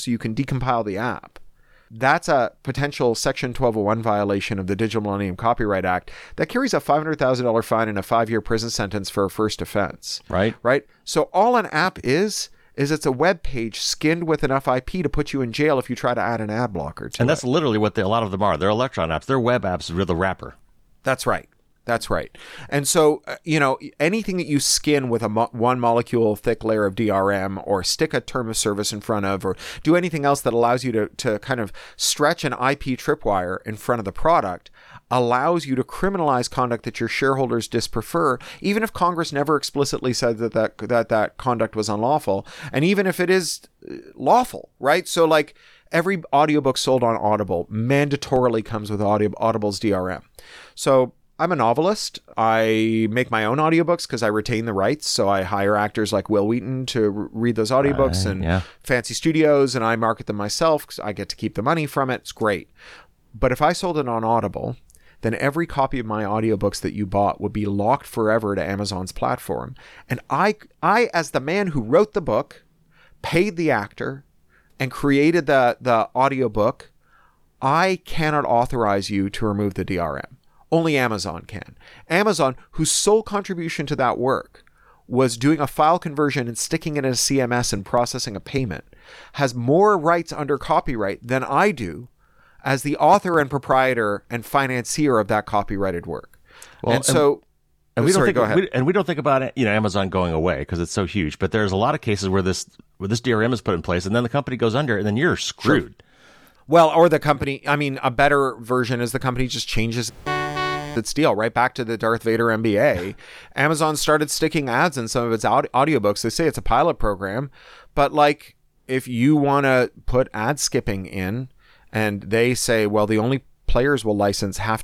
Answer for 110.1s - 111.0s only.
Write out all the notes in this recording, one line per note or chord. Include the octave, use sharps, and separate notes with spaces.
D3 F#4
F#4